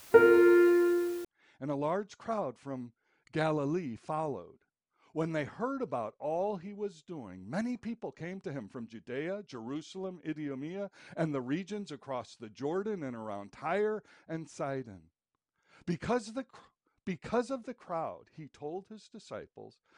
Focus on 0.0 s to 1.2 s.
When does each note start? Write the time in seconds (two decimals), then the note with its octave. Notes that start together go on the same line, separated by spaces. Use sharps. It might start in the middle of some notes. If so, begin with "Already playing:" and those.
0.14 F4 A#4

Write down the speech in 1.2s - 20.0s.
and a large crowd from Galilee followed. When they heard about all he was doing, many people came to him from Judea, Jerusalem, Idumea, and the regions across the Jordan and around Tyre and Sidon. Because the because of the crowd, he told his disciples